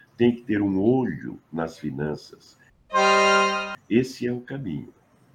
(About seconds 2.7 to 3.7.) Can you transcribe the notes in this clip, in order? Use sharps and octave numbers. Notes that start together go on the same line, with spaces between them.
G3 C5 D#5 F6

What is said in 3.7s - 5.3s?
Esse é o caminho.